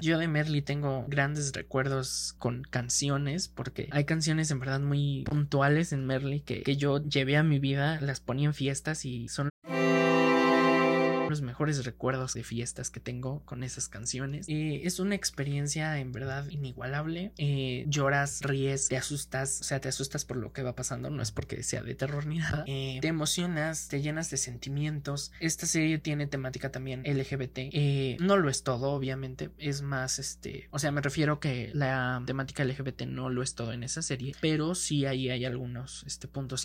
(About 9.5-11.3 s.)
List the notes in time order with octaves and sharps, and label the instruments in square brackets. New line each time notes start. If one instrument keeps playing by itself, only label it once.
[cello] E3 [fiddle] C4 G4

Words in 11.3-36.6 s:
los mejores recuerdos de fiestas que tengo con esas canciones. Eh, es una experiencia en verdad inigualable. Eh, lloras, ríes, te asustas, o sea, te asustas por lo que va pasando, no es porque sea de terror ni nada. Eh, te emocionas, te llenas de sentimientos. Esta serie tiene temática también LGBT. no lo es todo, obviamente, es más este, o sea, me refiero que la temática LGBT no lo es todo en esa serie, pero sí ahí hay algunos este, puntos